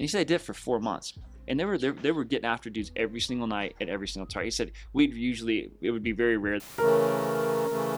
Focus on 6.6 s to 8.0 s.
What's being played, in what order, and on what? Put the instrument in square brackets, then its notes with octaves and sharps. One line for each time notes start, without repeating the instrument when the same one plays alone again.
[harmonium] C#3 E3 A3 C#4 [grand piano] A#4
[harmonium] C#3 E3 A3 C#4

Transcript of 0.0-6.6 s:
he said I did for four months and they were they, they were getting after dudes every single night at every single target. He said we'd usually it would be very rare